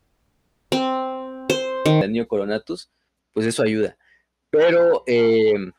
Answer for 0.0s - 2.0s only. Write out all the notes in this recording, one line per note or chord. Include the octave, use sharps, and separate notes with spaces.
C4
C5
D#3